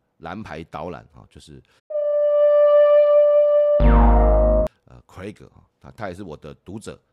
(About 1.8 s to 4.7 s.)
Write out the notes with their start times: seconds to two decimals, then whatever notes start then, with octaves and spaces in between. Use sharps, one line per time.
1.92 D5
3.80 G#1 A#3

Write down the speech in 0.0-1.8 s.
蓝牌导览啊，就是